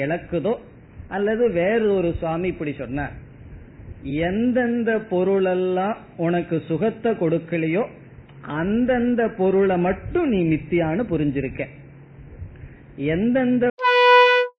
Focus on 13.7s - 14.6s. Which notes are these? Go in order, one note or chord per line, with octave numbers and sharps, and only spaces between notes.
B4